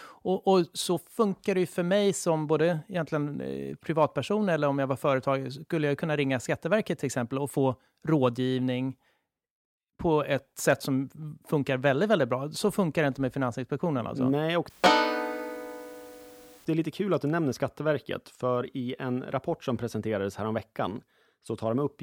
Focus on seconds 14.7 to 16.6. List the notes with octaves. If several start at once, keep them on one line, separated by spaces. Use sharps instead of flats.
B3 D4 D#4 A4 F#5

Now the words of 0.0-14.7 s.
Och, och, så funkar det ju för mig som både egentligen eh, privatperson eller om jag var företag, skulle jag kunna ringa Skatteverket till exempel och få rådgivning på ett sätt som funkar väldigt, väldigt bra. Så funkar det inte med Finansinspektionen alltså? Nej, och